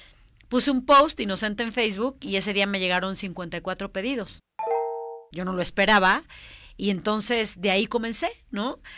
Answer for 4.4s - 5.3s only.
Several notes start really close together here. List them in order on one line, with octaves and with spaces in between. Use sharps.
A5 E5 A#4 G5 A#5